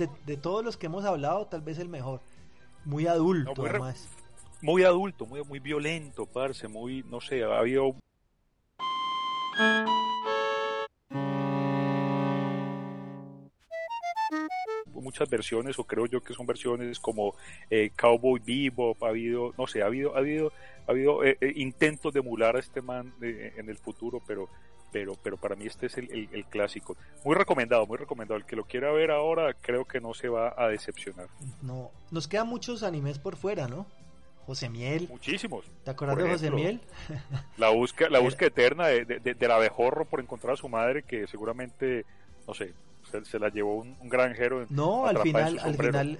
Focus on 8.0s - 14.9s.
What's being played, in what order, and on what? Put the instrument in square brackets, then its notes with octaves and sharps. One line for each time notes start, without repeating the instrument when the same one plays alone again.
[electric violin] C6
A3 G#6
B5
A4 C#5
[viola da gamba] C#3 G3
[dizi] E5
A#5
F5
A5
D#4
F#5
A4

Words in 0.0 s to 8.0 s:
de, de todos los que hemos hablado, tal vez el mejor. Muy adulto, No, muy además. Muy adulto, muy, muy violento, parce, muy, no sé, ha habido